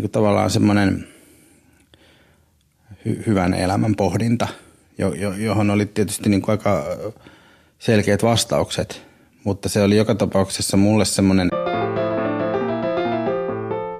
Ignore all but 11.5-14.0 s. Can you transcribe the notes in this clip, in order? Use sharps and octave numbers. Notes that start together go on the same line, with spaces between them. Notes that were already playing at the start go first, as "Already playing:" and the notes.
F3 D5
F4
A2
G4
F3 E4
E4
A2
D4
F3 E4
G4
A#2
E4
F3 E4
F4
A#2
E4
F3 G4
A2
F3 A4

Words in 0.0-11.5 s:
kuin tavallaan semmoinen hy- hyvän elämän pohdinta, jo, jo, johon oli tietysti niin kuin aika selkeät vastaukset, mutta se oli joka tapauksessa mulle semmoinen,